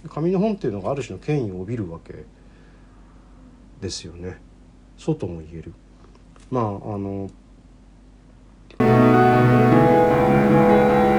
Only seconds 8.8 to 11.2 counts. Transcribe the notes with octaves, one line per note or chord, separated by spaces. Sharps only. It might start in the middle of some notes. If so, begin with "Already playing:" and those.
Already playing: B2 A3 D#4 F#4
D#4
F#4
B2
A3
E3
G#3
C#2
C#3
E3
G#3
C#2